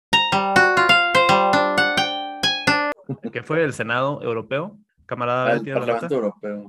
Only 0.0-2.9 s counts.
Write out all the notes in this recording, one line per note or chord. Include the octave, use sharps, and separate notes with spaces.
A#5
G3
F#4
F4
F5
C5
G3
D4
F#5
G5
G#5
D4